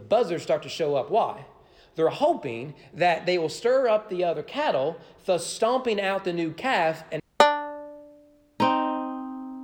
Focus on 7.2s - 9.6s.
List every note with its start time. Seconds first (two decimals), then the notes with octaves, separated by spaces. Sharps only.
7.40 D4
8.60 C4 D#4